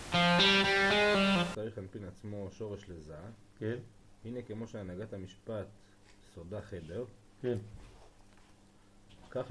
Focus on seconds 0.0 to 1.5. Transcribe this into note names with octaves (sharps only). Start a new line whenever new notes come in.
F3
G3
G3
G#3
G3
F3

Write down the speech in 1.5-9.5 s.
תאריך אנפין עצמו שורש לזה, כן? הנה כמו שהנהגת המשפט סודה חדר, כן. כך